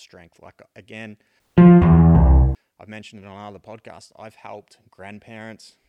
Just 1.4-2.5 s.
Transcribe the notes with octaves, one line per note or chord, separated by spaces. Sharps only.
F3
E2
C2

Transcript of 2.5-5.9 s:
I've mentioned it on other podcasts. I've helped grandparents,